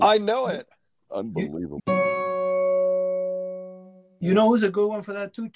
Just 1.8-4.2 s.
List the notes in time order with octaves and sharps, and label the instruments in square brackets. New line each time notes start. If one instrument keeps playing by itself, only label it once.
[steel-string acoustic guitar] F#3 C#5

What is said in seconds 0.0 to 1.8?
I know it. Unbelievable.